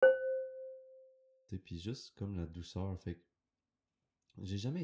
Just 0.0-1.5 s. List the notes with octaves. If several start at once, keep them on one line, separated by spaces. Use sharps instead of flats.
C5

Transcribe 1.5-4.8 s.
puis juste comme la douceur, fait j'ai jamais